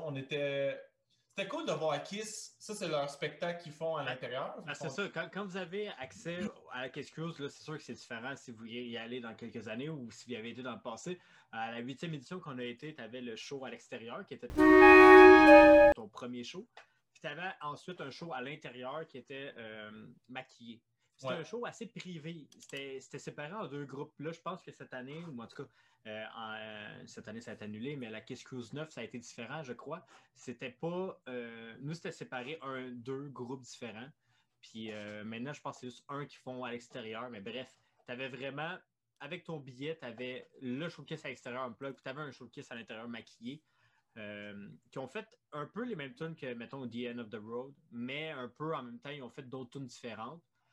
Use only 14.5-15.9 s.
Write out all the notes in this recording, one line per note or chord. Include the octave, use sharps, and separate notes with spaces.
D#4 F#4
G#5
D5